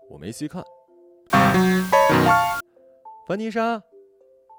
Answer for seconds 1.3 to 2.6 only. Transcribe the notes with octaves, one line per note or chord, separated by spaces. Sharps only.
G#1 C3 G3 F5 C#6 G6
F#3
C#5 D#5 A5 B5
F#2 B2 D#3
F5 A5 C#6 F6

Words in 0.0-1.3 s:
我没细看。